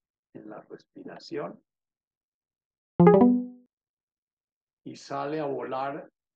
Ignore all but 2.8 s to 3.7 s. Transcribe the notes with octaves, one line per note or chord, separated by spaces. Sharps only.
F3
G#4
G3
B3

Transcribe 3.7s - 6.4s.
y sale a volar,